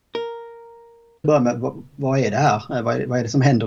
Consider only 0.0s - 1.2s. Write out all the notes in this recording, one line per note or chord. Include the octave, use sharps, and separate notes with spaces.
A#4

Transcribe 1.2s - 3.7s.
att börja med, vad, vad, är det här? Vad är, vad är det som händer?